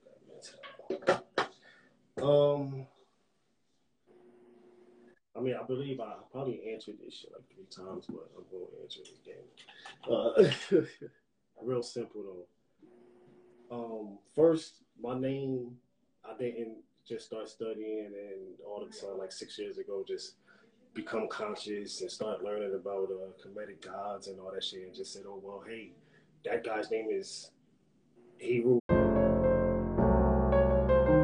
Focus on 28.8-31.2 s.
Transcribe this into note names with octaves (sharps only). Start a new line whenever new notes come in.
F1 F2 C#3 F3 A3 C5
C#5
C5
C2 C3 F#3 A3
C#5
C#5
C5
D#3 C5